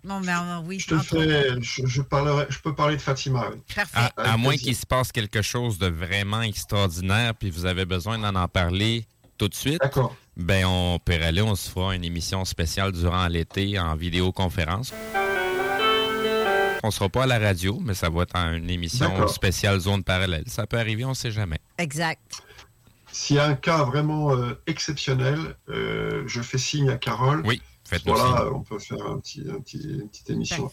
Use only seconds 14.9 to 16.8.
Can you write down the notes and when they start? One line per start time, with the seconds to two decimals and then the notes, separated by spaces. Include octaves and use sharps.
14.92 A3
15.14 G3 G4
15.21 F#3
15.36 F#3 F#4
15.50 C3
15.58 G3 G4
15.79 C3 A3 A4
16.09 A3
16.24 A3 A4
16.39 F#3
16.45 G3 G4